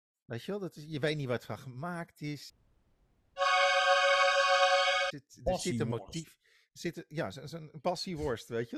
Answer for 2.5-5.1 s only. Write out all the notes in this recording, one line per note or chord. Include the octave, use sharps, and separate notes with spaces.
C#5 F#5 C#6 D#6 G6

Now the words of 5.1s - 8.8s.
Het, er zit een motief. Zit, een- ja, zo- zo'n passieworst, weet je.